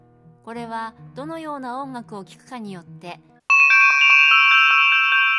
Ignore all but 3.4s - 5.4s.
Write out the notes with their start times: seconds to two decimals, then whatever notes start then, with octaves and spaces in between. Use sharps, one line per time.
3.50 C#6 E7
3.60 D#7
3.70 G6 D7
3.81 D#7
3.90 C#6
4.01 F7
4.10 C#6 E7
4.31 E6
4.51 G6
4.71 E6
4.92 G6
5.12 G6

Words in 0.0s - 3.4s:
これはどのような音楽を聴くかによって